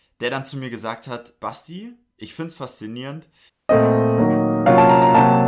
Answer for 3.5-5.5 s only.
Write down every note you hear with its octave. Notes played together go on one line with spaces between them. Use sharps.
A#2 A3 C4 D#5
D#3 F#3 A#3
C3 F#3 A#3 C#4 F4 F5
A5
A#5
A#5
C3 F#3 A#3 A5